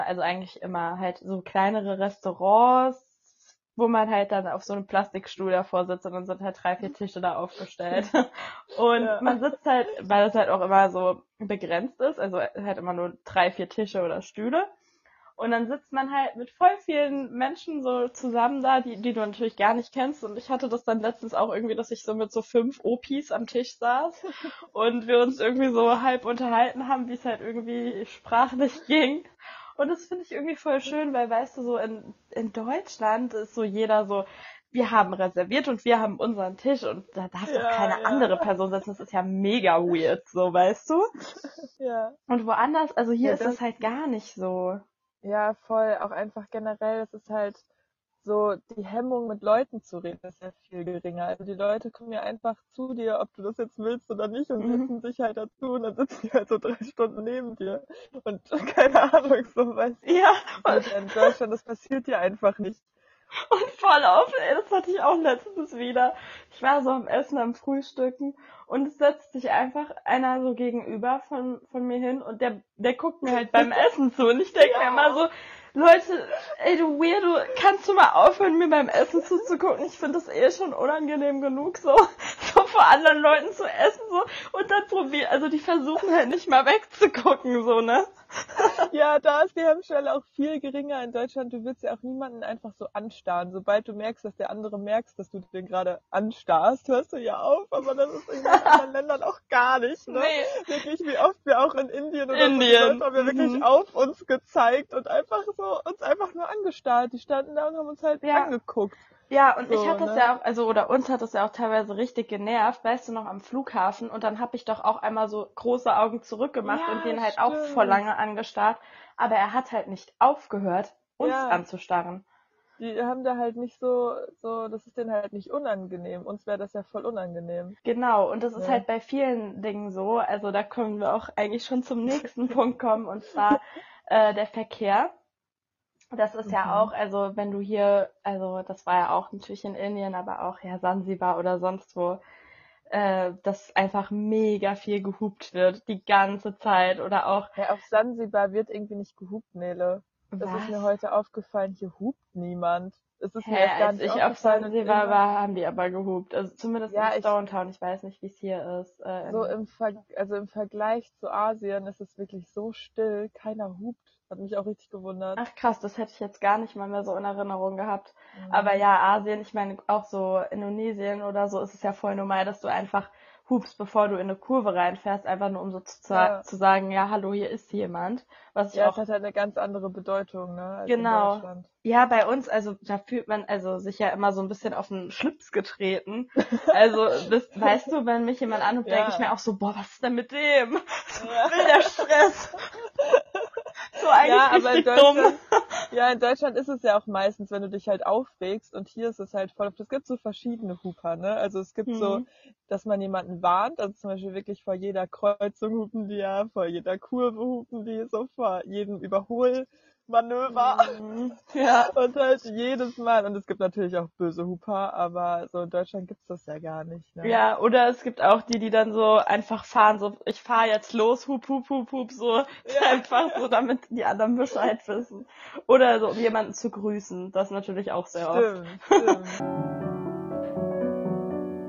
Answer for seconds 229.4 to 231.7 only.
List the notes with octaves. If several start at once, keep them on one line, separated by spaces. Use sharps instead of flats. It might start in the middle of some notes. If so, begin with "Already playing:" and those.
Already playing: D3 F#3 C#4 E4 E5 G5 A5
D3
F#3 D5
E4
D4 C#5 E5
D5
F#3 C#5 E5
C#5
B3 D5
F#3
D4 D5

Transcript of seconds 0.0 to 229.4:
Also eigentlich immer halt so kleinere Restaurants, wo man halt dann auf so einem Plastikstuhl davor sitzt und dann sind halt drei, vier Tische da aufgestellt. Und Ja. man sitzt halt, weil es halt auch immer so begrenzt ist, also halt immer nur drei, vier Tische oder Stühle. Und dann sitzt man halt mit voll vielen Menschen so zusammen da, die, die du natürlich gar nicht kennst. Und ich hatte das dann letztens auch irgendwie, dass ich so mit so fünf Opis am Tisch saß und wir uns irgendwie so halb unterhalten haben, wie es halt irgendwie sprachlich ging. Und das finde ich irgendwie voll schön, weil weißt du, so in, in Deutschland ist so jeder so, wir haben reserviert und wir haben unseren Tisch und da darf Ja, doch keine ja. andere Person sitzen. Das ist ja mega weird, so weißt du? Ja. Und woanders, also hier Ja, ist das- das halt gar nicht so. Ja, voll. Auch einfach generell, es ist halt so, die Hemmung mit Leuten zu reden ist ja viel geringer. Also die Leute kommen ja einfach zu dir, ob du das jetzt willst oder nicht, und Mhm. sitzen sich halt dazu und dann sitzen die halt so drei Stunden neben dir. Und keine Ahnung, so weißt du. Ja, Und in Deutschland, das passiert dir einfach nicht. Und voll auf, ey, das hatte ich auch letztens wieder. Ich war so am Essen, am Frühstücken und es setzt sich einfach einer so gegenüber von, von mir hin und der, der guckt mir halt beim Essen zu und ich denke mir immer so, Leute, ey du Weirdo, kannst du mal aufhören, mir beim Essen zuzugucken? Ich finde das eh schon unangenehm genug, so, so vor anderen Leuten zu essen, so, und dann probieren, also die versuchen halt nicht mal wegzugucken, so, ne? Ja, da ist die Hemmschwelle auch viel geringer in Deutschland. Du willst ja auch niemanden einfach so anstarren. Sobald du merkst, dass der andere merkst, dass du den gerade anstarrst, hörst du ja auf. Aber das ist in anderen Ländern auch gar nicht. Ne? Nee. Wirklich, wie oft wir auch in Indien oder Indien, so, haben wir wirklich mhm. auf uns gezeigt und einfach so uns einfach nur angestarrt. Die standen da und haben uns halt Ja. angeguckt. Ja, und So, ich hatte das ne? ja auch, also oder uns hat das ja auch teilweise richtig genervt, weißt du noch, am Flughafen und dann hab ich doch auch einmal so große Augen zurückgemacht Ja, und den halt auch voll lange angestarrt, aber er hat halt nicht aufgehört, uns Ja. anzustarren. Die haben da halt nicht so, so, das ist denen halt nicht unangenehm. Uns wäre das ja voll unangenehm. Genau, und das ist Ja. halt bei vielen Dingen so, also da können wir auch eigentlich schon zum nächsten Punkt kommen und zwar äh, der Verkehr. Das ist ja Mhm. auch, also wenn du hier, also das war ja auch natürlich in Indien, aber auch ja Sansibar oder sonst wo, äh, dass einfach mega viel gehupt wird, die ganze Zeit oder auch, Ja, auf Sansibar wird irgendwie nicht gehupt, Nele. Das was? ist mir heute aufgefallen, hier hupt niemand. Es ist mir Hä, erst gar als nicht ich auf Sansibar war, haben die aber gehupt. Also zumindest Ja, in Downtown. Ich weiß nicht, wie es hier ist. Äh, So im, Ver also im Vergleich zu Asien ist es wirklich so still, keiner hupt. Hat mich auch richtig gewundert. Ach krass, das hätte ich jetzt gar nicht mal mehr so in Erinnerung gehabt. Mhm. Aber ja, Asien, ich meine auch so Indonesien oder so ist es ja voll normal, dass du einfach hupst, bevor du in eine Kurve reinfährst, einfach nur um so zu, Ja. zu sagen, ja, hallo, hier ist jemand. Was ich ja, auch es hat halt eine ganz andere Bedeutung, ne? Genau. Ja, bei uns, also da fühlt man also sich ja immer so ein bisschen auf den Schlips getreten. Also, das, weißt du, wenn mich jemand anruft, Ja. denke ich mir auch so, boah, was ist denn mit dem? Ja. Will der Stress? so eigentlich Ja, aber in richtig dumm. Deutschland, ja, in Deutschland ist es ja auch meistens, wenn du dich halt aufregst und hier ist es halt voll es gibt so verschiedene Huper, ne? Also es gibt so, Mhm. dass man jemanden warnt, also zum Beispiel wirklich vor jeder Kreuzung hupen die ja, vor jeder Kurve hupen die, so vor jedem Überholweg Manöver. Mhm. Ja. Und halt jedes Mal. Und es gibt natürlich auch böse Huper, aber so in Deutschland gibt's das ja gar nicht. Ne? Ja, oder es gibt auch die, die dann so einfach fahren, so ich fahr jetzt los, hup, hup, hup, hup, so einfach so, damit die anderen Bescheid wissen. Oder so, um jemanden zu grüßen. Das natürlich auch sehr oft. Stimmt, stimmt.